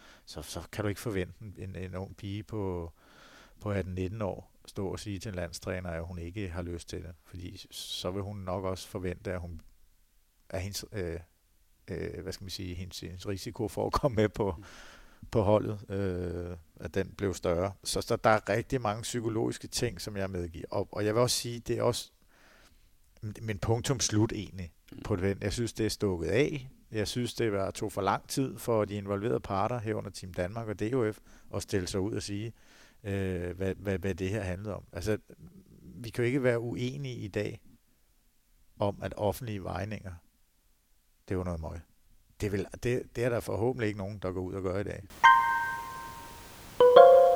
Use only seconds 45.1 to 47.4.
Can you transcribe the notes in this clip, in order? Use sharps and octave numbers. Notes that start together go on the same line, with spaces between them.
A#5 C6 G6
B4
C5 C#5 F5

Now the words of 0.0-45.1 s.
så, så kan du ikke forvente en, en ung pige på, på 18-19 år stå og sige til en landstræner, at hun ikke har lyst til det. Fordi så vil hun nok også forvente, at hun er hendes, øh, øh, hvad skal man sige, hendes, hendes risiko for at komme med på, mm på holdet, øh, at den blev større. Så, så der er rigtig mange psykologiske ting, som jeg medgiver. Og, og jeg vil også sige, det er også min punktum slut egentlig på det. Jeg synes, det er stukket af. Jeg synes, det var, tog for lang tid for de involverede parter herunder Team Danmark og DOF at stille sig ud og sige, øh, hvad, hvad, hvad det her handlede om. Altså, vi kan jo ikke være uenige i dag om, at offentlige vejninger, det var noget møg. Det, vil, det, det er der forhåbentlig ikke nogen, der går ud og gør i dag.